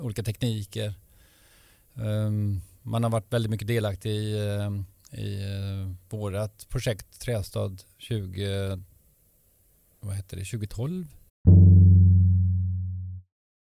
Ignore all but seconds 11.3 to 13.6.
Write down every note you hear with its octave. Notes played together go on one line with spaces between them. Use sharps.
F#2 E3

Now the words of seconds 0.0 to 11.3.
olika tekniker. Ehm, man har varit väldigt mycket delaktig i, i vårt projekt Trästad 20, vad heter det, 2012